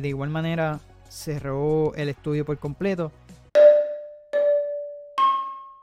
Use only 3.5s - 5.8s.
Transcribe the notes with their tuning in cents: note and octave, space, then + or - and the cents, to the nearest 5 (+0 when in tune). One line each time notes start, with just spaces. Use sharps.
D5 +15
D5 -20
C#6 -45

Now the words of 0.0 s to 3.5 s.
de igual manera cerró el estudio por completo.